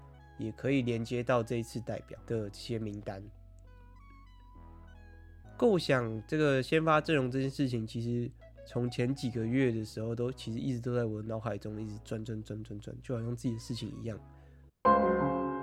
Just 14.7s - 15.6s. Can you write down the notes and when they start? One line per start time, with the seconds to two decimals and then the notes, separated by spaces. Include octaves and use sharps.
14.85 C#2 C5 C6
15.03 F#3
15.21 C#3